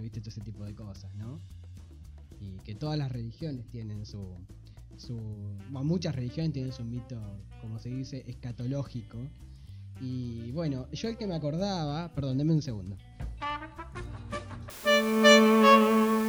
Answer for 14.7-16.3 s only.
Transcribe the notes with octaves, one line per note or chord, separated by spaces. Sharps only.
A3 D5
D5
C#5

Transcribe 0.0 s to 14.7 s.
viste todo ese tipo de cosas, ¿no? y que todas las religiones tienen su, su muchas religiones tienen su mito, como se dice, escatológico. Y bueno, yo el que me acordaba, perdón, denme un segundo.